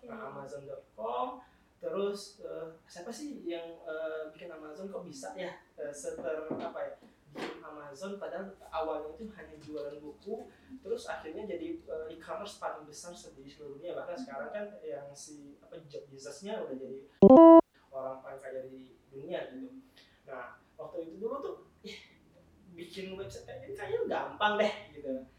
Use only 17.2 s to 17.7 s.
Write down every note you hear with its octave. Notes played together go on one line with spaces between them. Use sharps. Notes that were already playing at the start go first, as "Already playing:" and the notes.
G3
C4
E4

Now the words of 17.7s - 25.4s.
orang paling kaya di dunia gitu. Nah waktu itu dulu tuh ih, bikin website kayaknya gampang deh gitu